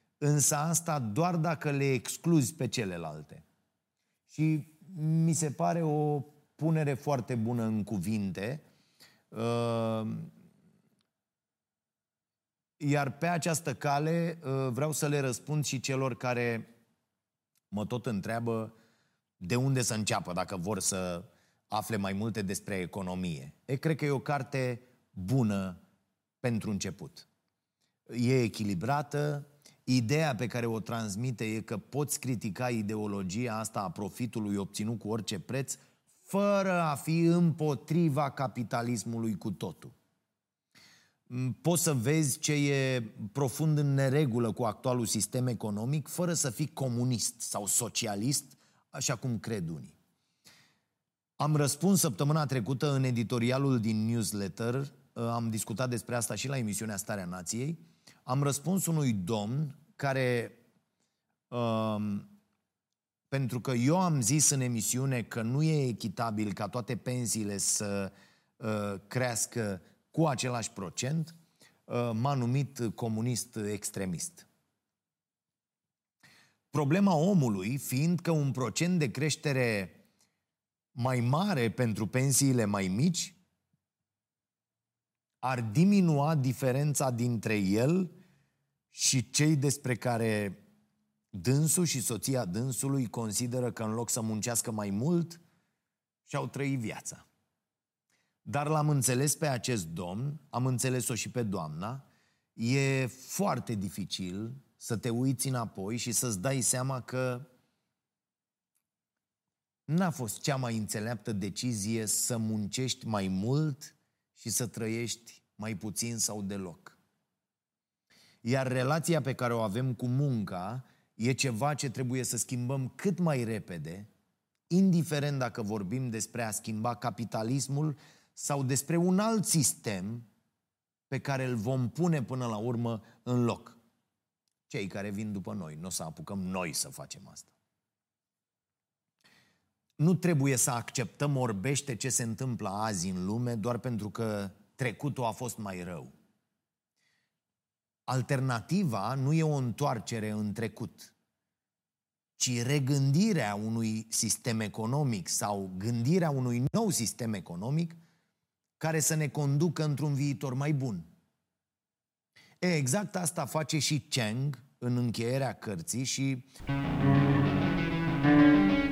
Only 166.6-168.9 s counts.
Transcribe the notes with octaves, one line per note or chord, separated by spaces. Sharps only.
C#3
E2
G2 C#3
D3
G2
F#3
E3
E3
E3
C#3
D3 E3
C#4
G3
C#4